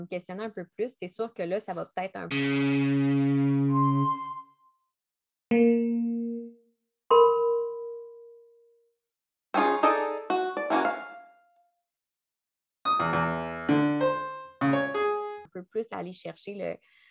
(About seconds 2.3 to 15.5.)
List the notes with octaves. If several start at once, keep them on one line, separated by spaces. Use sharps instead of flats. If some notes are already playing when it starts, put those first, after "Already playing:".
C#3
C6
A#3
A#4 B5 C6
C4 C#4 D#4 F4 G#4
D#4 G#4 A4 D5 D#5
F#4
D5
E3 A#3 C#4 F#4
F5
D#6
E2
E2
D3
C5
C#3
C#5
G#4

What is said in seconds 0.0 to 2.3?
me questionner un peu plus. C'est sûr que là, ça va peut-être un